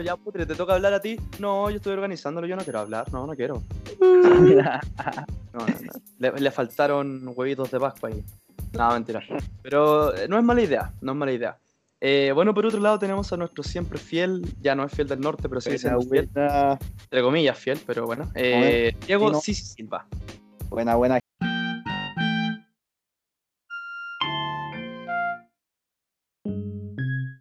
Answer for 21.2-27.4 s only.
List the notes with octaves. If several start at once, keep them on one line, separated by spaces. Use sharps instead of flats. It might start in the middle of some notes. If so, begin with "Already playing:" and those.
F3 A#3 G5
G1 G2 A#5
E3 A3 G5
F6
D1 G1 E4 A5 C6
A#1 C5 A6 D7
F5
G2 G#3
C3 G#6